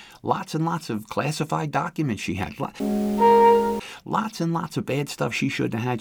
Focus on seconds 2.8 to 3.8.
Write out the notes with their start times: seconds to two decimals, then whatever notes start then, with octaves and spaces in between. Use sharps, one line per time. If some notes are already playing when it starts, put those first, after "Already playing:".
Already playing: G#3 C#4 F#4
3.19 A#4